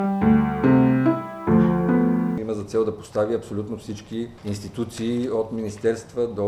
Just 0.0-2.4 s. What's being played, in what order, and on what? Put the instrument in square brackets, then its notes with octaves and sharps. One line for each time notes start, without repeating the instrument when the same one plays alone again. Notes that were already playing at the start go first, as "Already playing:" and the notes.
Already playing: [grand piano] G3
[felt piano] D2
C3
E4
[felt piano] D2 [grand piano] F3
[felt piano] B3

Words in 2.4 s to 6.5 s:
има за цел да постави абсолютно всички институции от министерства до